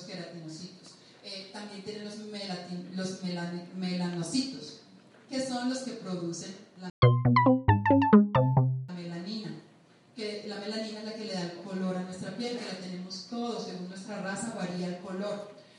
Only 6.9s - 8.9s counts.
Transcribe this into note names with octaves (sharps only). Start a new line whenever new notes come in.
B2 C6
B2
B5
C4
G#2 A5
C#4 A5
A5
G#3
C3 A5
C3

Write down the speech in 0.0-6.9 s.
queratinocitos. Eh, también tienen los, los melanocitos, que son los que producen la